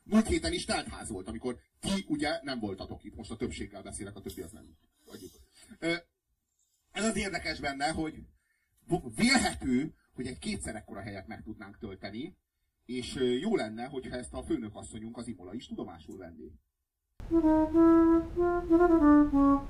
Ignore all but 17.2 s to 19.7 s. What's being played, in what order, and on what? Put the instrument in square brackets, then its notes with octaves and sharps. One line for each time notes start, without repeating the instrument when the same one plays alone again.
[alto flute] E4
D#4
E4
F4
E4
F4
E4
D4
C#4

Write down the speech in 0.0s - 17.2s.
Múlt héten is teltház volt, amikor ti ugye nem voltatok itt. Most a többséggel beszélek, a többi az nem. Ö, ez az érdekes benne, hogy Vélhető, hogy egy kétszer ekkora helyet meg tudnánk tölteni, és jó lenne, hogyha ezt a főnökasszonyunk az Imola is tudomásul venné.